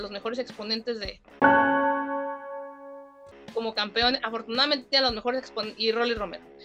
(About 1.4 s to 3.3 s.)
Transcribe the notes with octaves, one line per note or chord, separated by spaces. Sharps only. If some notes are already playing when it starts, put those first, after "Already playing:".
C#4 A5 F#6